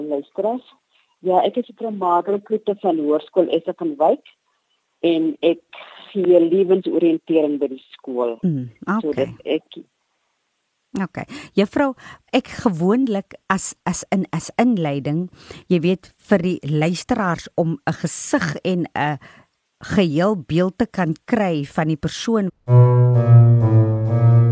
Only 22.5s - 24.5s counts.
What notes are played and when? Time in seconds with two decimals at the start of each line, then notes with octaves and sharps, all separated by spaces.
22.68 B2
23.14 A#2
23.61 A2
24.07 A#2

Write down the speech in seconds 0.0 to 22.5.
luisteraars. Ja, ek is Juffrou Margaret Kloete van Hoërskool Essa van Wyk en ek gee lewensoriëntering by die skool. Mm, okay. So ek OK. Juffrou, ek gewoonlik as as in as inleiding, jy weet vir die luisteraars om 'n gesig en 'n geheel beeld te kan kry van die persoon